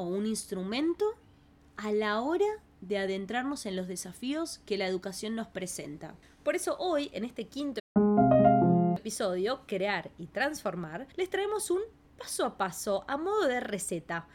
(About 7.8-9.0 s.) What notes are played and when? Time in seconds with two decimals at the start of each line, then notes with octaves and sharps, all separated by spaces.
7.96 G#3
8.17 C3 F5
8.31 D#5
8.39 G#3
8.45 F5
8.62 F3